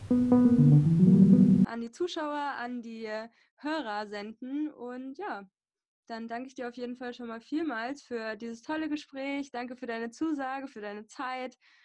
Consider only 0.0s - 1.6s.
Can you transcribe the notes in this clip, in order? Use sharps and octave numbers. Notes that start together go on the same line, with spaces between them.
B3
B3
A#3
D3
D3
E3
F#3
A#3
G3
B3